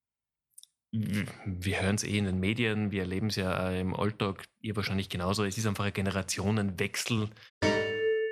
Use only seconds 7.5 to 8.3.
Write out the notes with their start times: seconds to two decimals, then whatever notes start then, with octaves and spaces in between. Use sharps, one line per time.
7.62 G#2 G3 D#4 A4 A6 C#7 F7